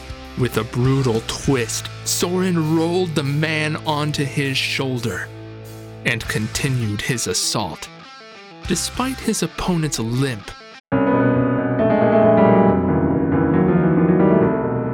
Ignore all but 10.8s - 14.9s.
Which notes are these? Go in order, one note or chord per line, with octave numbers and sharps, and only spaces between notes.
C2 C#4
B3
B2
B3
C2
B2
A#1 A3
G#3
A#2 G#3
A3
A#1 A3
G3
A#2
F#3
F1
D#2 C#3 E3
F1
D#2 C#3 E3
D#2 F#3
F3
D#3
E3
D#2 F3
F#3
D#3 G3
A3
C2
B2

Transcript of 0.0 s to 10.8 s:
With a brutal twist, Soren rolled the man onto his shoulder and continued his assault. Despite his opponent's limp,